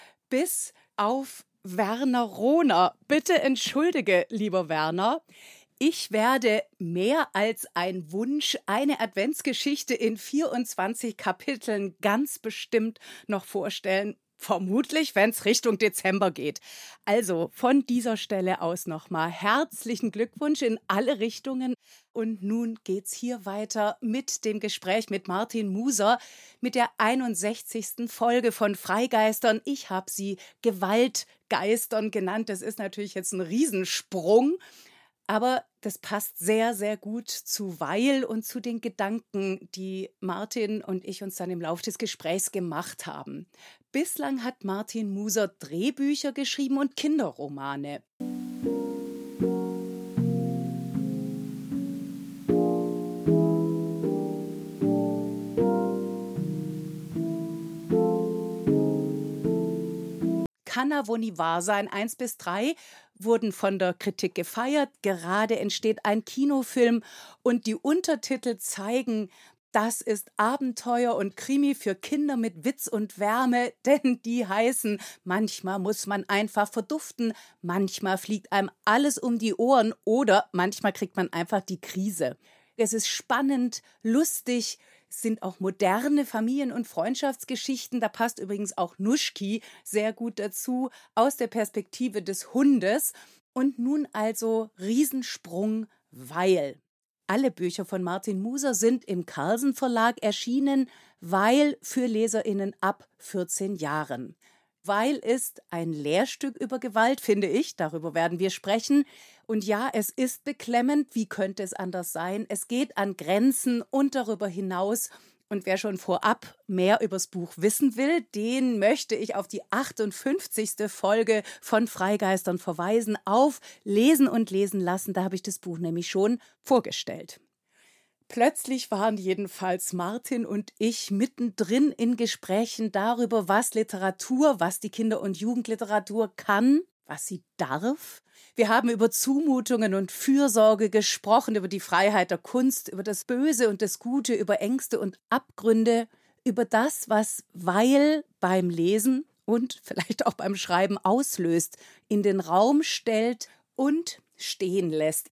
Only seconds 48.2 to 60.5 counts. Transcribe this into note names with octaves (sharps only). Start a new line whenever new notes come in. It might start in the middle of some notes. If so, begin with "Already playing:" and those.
Already playing: F#3 B3 D4
G#3 C#4 F4 A#4
F#3 A#3 C#4 F#4 A#4
C3 F3 A#3
D#3 G#3 C4
F#3 A#3 C#4
F3 A#3 D4 F4 G#4
E3 G#3 C#4 E4 G#4
G3 A#3 D4 G4 A#4
A#2 F#3 A3 D4 G4
G3 C4 F4 A#4
C3 D#3 F#3
E3 A3 C#4 E4
F3 G#3 C4 F4 A4
D3 G3 C4 D#4 G#4
F3 A3 C4 E4 A4
F3 G#3 C4 E4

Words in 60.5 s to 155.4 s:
Kanna wo nie wahr sein, eins bis drei wurden von der Kritik gefeiert. Gerade entsteht ein Kinofilm und die Untertitel zeigen, das ist Abenteuer und Krimi für Kinder mit Witz und Wärme, denn die heißen, manchmal muss man einfach verduften, manchmal fliegt einem alles um die Ohren oder manchmal kriegt man einfach die Krise. Es ist spannend, lustig, sind auch moderne Familien- und Freundschaftsgeschichten. Da passt übrigens auch Nuschki sehr gut dazu aus der Perspektive des Hundes. Und nun also Riesensprung, weil. Alle Bücher von Martin Muser sind im Carlsen Verlag erschienen, weil für Leserinnen ab 14 Jahren. Weil ist ein Lehrstück über Gewalt, finde ich, darüber werden wir sprechen. Und ja, es ist beklemmend, wie könnte es anders sein? Es geht an Grenzen und darüber hinaus und wer schon vorab mehr übers Buch wissen will, den möchte ich auf die 58. Folge von Freigeistern verweisen, auf Lesen und Lesen lassen. Da habe ich das Buch nämlich schon vorgestellt. Plötzlich waren jedenfalls Martin und ich mittendrin in Gesprächen darüber, was Literatur, was die Kinder- und Jugendliteratur kann was sie darf. Wir haben über Zumutungen und Fürsorge gesprochen, über die Freiheit der Kunst, über das Böse und das Gute, über Ängste und Abgründe, über das, was Weil beim Lesen und vielleicht auch beim Schreiben auslöst, in den Raum stellt und stehen lässt.